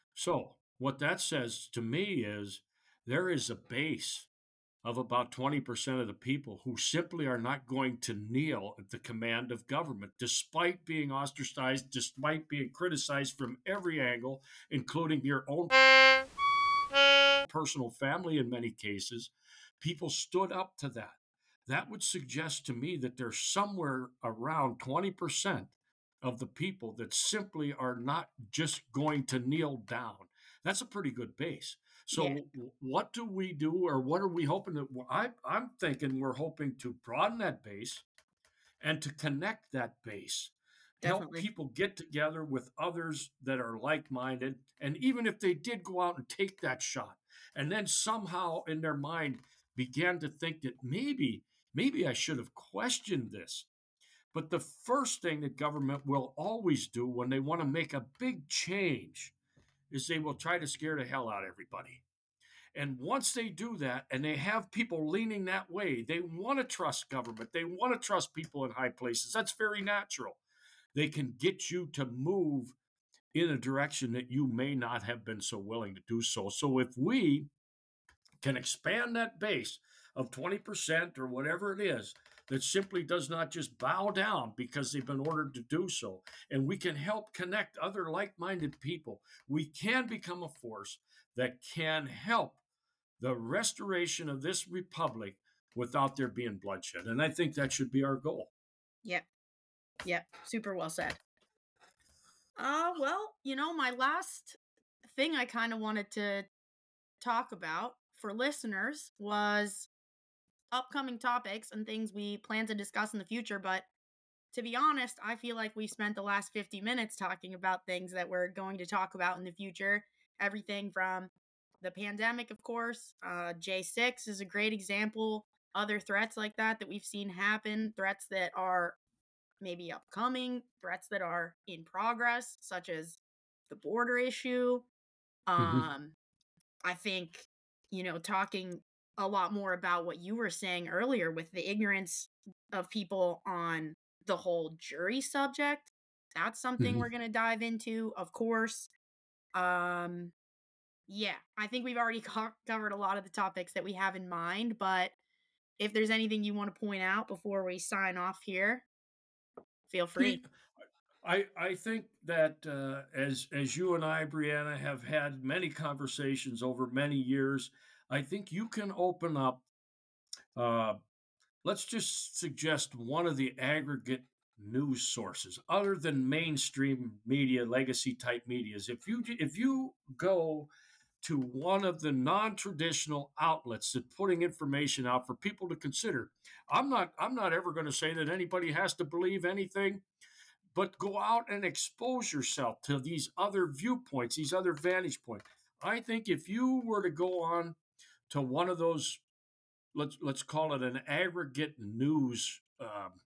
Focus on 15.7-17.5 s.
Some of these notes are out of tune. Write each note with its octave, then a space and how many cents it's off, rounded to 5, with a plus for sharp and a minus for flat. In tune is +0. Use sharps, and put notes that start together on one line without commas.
C4 +20
C#6 +30
C#4 +10